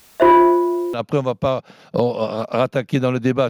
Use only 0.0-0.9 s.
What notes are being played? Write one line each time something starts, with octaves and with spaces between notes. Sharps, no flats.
F4 C5 E5